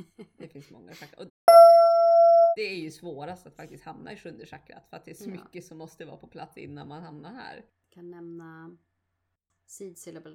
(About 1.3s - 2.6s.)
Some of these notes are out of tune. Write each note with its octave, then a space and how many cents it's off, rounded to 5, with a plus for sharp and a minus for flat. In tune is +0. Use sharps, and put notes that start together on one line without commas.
E5 +40